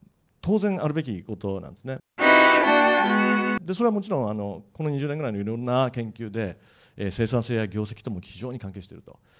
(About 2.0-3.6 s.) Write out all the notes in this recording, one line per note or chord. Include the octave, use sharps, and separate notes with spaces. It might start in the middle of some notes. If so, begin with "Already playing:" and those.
C4 D#4 E4 F#4 G4 B4
A#3 D4 F#4 G5 A5
G#3 B3 F#4